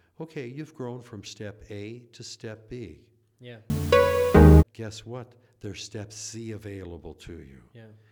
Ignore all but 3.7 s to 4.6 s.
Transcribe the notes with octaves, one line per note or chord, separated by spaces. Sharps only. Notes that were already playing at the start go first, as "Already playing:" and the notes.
Already playing: F2 D3 A3
B4 C#5
D#2 D#3 G#3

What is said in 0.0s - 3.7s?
okay, you've grown from step A to step B. Yeah.